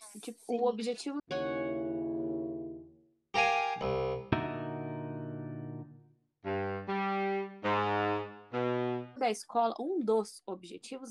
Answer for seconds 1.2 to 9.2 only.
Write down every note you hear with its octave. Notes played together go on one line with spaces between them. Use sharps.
D#2 C#3 E4 C#5 F#5 G#5
G4 A#4 F5 G#5
C2
A#2 D3 D#4 F#4 A#4 E5
G2
G3
G#2
B2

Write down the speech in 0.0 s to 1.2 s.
tipo, Sim. o objetivo